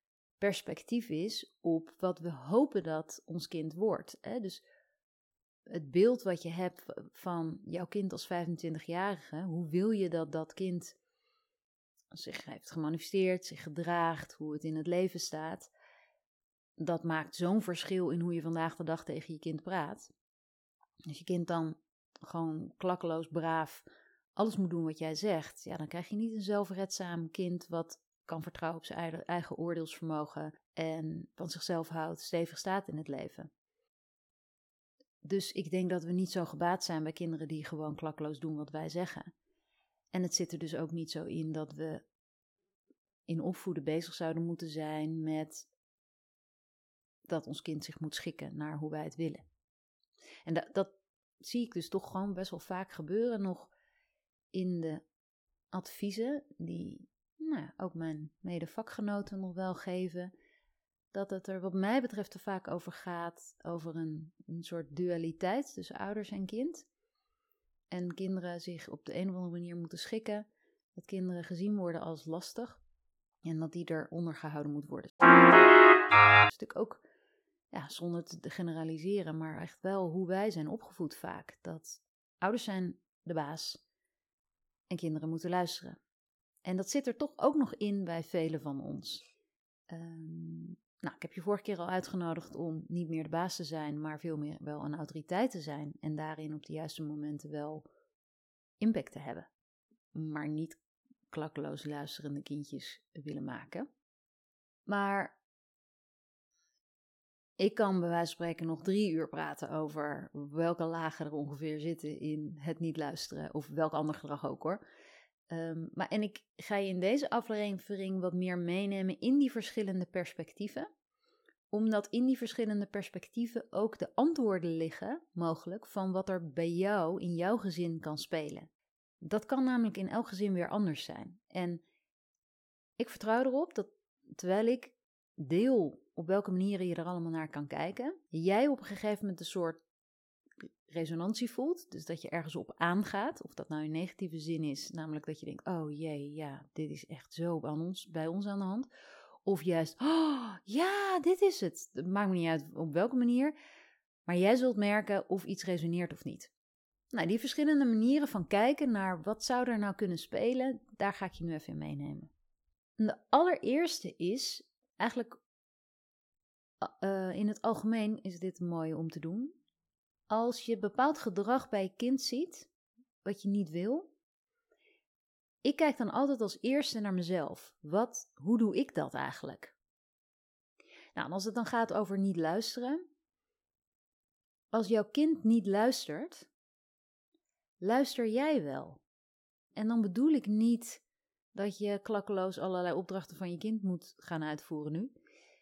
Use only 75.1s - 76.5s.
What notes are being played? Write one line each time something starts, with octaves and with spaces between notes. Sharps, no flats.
F3 A#3 C4 C#4 E4 F4
D#4 F4 F#4 G#4 D#5 E5
G#2 F5 G#5 A#5 D6 E6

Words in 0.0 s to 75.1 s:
perspectief is op wat we hopen dat ons kind wordt. Dus het beeld wat je hebt van jouw kind als 25-jarige, hoe wil je dat dat kind zich heeft gemanifesteerd, zich gedraagt, hoe het in het leven staat, dat maakt zo'n verschil in hoe je vandaag de dag tegen je kind praat. Als je kind dan gewoon klakkeloos braaf alles moet doen wat jij zegt, ja, dan krijg je niet een zelfredzaam kind wat kan vertrouwen op zijn eigen oordeelsvermogen en van zichzelf houdt, stevig staat in het leven. Dus ik denk dat we niet zo gebaat zijn bij kinderen die gewoon klakkeloos doen wat wij zeggen. En het zit er dus ook niet zo in dat we in opvoeden bezig zouden moeten zijn met dat ons kind zich moet schikken naar hoe wij het willen. En dat, dat zie ik dus toch gewoon best wel vaak gebeuren nog in de adviezen die nou, ook mijn medevakgenoten nog wel geven. Dat het er wat mij betreft er vaak over gaat, over een, een soort dualiteit tussen ouders en kind. En kinderen zich op de een of andere manier moeten schikken. Dat kinderen gezien worden als lastig. En dat die eronder gehouden moet worden.